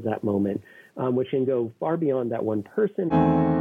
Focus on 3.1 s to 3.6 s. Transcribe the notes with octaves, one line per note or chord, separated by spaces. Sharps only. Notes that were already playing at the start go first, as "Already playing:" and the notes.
Already playing: E2 D#3 A3 C4 G#5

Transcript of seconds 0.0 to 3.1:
that moment, um, which can go far beyond that one person